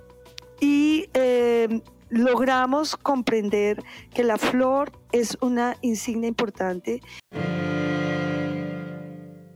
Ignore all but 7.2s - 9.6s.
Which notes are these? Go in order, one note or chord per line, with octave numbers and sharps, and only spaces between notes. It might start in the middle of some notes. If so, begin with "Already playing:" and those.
G2 D3 F3